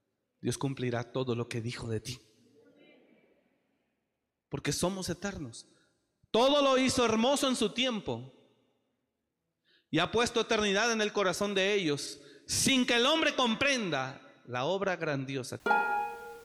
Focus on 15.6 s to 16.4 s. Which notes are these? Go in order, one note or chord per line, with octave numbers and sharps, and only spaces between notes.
A#4 G#5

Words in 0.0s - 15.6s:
Dios cumplirá todo lo que dijo de ti. Porque somos eternos. Todo lo hizo hermoso en su tiempo. Y ha puesto eternidad en el corazón de ellos, sin que el hombre comprenda la obra grandiosa